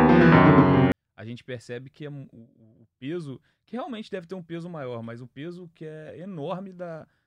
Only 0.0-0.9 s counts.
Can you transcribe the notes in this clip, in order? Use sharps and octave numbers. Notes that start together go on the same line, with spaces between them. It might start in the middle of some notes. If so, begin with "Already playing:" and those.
Already playing: D#2 B3
F3
E3
F#2 D#3
D3
C#3
C3